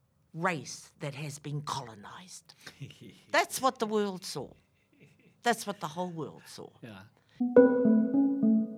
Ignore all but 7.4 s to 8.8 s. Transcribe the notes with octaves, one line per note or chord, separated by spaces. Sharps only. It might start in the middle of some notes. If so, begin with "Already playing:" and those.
Already playing: B3
C4 B4
A3
C#4
A3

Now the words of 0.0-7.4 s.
race that has been colonized. That's what the world saw. That's what the whole world saw Yeah.